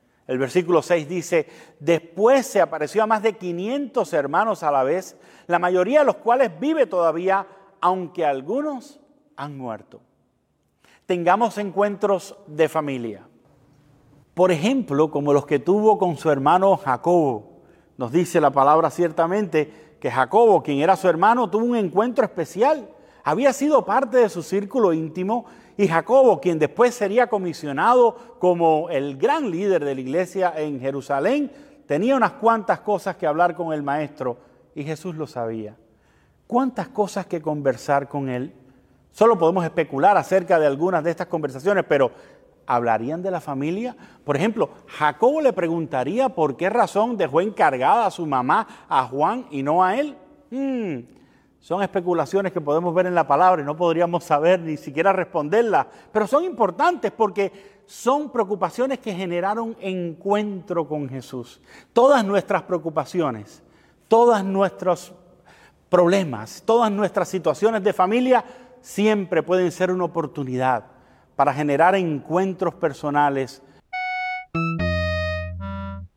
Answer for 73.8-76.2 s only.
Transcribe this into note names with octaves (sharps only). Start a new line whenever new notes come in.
F#5
E3 E6
F2 D#5
G3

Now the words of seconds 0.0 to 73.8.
El versículo 6 dice, después se apareció a más de 500 hermanos a la vez, la mayoría de los cuales vive todavía, aunque algunos han muerto. Tengamos encuentros de familia. Por ejemplo, como los que tuvo con su hermano Jacobo. Nos dice la palabra ciertamente que Jacobo, quien era su hermano, tuvo un encuentro especial. Había sido parte de su círculo íntimo y Jacobo, quien después sería comisionado como el gran líder de la iglesia en Jerusalén, tenía unas cuantas cosas que hablar con el maestro y Jesús lo sabía. ¿Cuántas cosas que conversar con él? Solo podemos especular acerca de algunas de estas conversaciones, pero ¿hablarían de la familia? Por ejemplo, Jacobo le preguntaría por qué razón dejó encargada a su mamá a Juan y no a él. Hmm, son especulaciones que podemos ver en la palabra y no podríamos saber ni siquiera responderlas, pero son importantes porque son preocupaciones que generaron encuentro con Jesús. Todas nuestras preocupaciones, todos nuestros problemas, todas nuestras situaciones de familia siempre pueden ser una oportunidad para generar encuentros personales